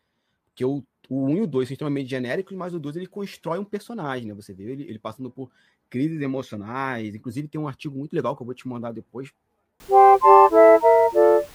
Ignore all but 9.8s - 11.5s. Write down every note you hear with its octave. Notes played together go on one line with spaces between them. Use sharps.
G4 C5 G5
G4 D5 A5 C6
E4 A4 E5
A#4 E5 A#5
F4 A4 D5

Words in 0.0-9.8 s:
Porque o, o 1 e o 2 são extremamente genéricos, mas o 2 ele constrói um personagem, né? Você vê ele, ele passando por crises emocionais. Inclusive, tem um artigo muito legal que eu vou te mandar depois,